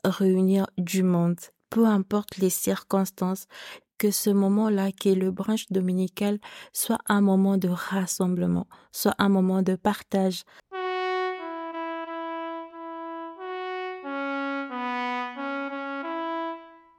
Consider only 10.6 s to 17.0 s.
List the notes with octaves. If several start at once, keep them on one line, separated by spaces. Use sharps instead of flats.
F#4
E4
E4
E4
E4
F#4
C#4
B3
C#4
C#4
E4